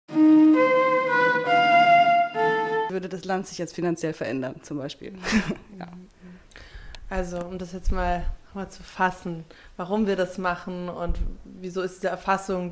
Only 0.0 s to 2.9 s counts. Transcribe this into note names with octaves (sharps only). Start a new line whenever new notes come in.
D#4
C5
B4
F5
A4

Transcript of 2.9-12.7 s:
würde das Land sich jetzt finanziell verändern, zum Beispiel. ja. Also, um das jetzt mal, mal zu fassen, warum wir das machen und wieso ist diese Erfassung